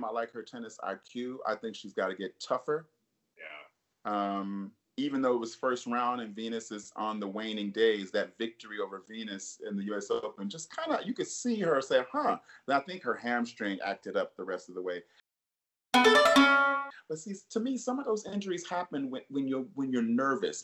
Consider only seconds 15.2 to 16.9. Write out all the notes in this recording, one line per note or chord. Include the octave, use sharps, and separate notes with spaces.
B3
A4
D5
E5
C#4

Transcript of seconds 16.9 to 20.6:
But see, to me, some of those injuries happen when, when you're when you're nervous,